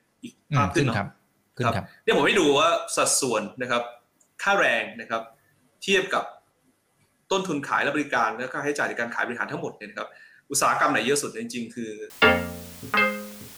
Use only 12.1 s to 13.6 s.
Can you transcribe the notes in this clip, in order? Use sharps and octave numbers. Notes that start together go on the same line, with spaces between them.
F2 A#3 A4 F5
G#3 C5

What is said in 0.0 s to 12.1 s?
อีกภาพขึ้นครับขึ้นครับเนี่ยผมให้ดูว่าสัดส่วนนะครับค่าแรงนะครับเทียบกับต้นทุนขายและบริการและค่าใช้จ่ายในการขายบริหารทั้งหมดเนี่ยนะครับอุตสาหกรรมไหนเยอะสุดจริงๆ คือ